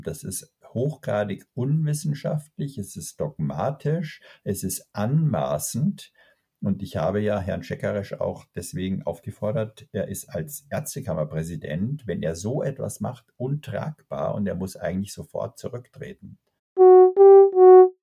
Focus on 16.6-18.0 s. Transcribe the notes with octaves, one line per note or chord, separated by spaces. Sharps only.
F#4
G4
F#4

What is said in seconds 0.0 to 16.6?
Das ist hochgradig unwissenschaftlich, es ist dogmatisch, es ist anmaßend. Und ich habe ja Herrn Scheckeresch auch deswegen aufgefordert, er ist als Ärztekammerpräsident, wenn er so etwas macht, untragbar und er muss eigentlich sofort zurücktreten.